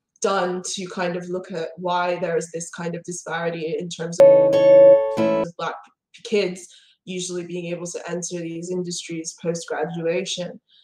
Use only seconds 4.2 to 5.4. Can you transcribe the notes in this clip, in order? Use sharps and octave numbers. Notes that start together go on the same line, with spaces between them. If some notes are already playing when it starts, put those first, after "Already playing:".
Already playing: C#3 E3 B3 D#4 A4 C#5
A4 C#5
G#2 E3 A3 C#4 E4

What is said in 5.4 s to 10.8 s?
of Black kids usually being able to enter these industries post graduation.